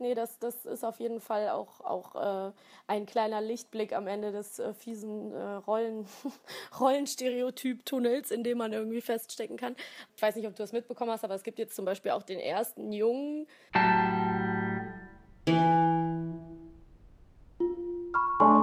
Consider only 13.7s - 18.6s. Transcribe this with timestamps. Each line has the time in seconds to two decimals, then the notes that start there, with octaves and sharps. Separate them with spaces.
13.75 A2 F#3 G3 A5
15.47 E3
17.60 F4
18.14 B5 C#6 F6
18.40 A3 D4 G#5 C6 C#6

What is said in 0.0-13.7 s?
Nee, das, das ist auf jeden Fall auch, auch äh, ein kleiner Lichtblick am Ende des äh, fiesen äh, Rollen, Rollenstereotyp-Tunnels, in dem man irgendwie feststecken kann. Ich weiß nicht, ob du das mitbekommen hast, aber es gibt jetzt zum Beispiel auch den ersten jungen,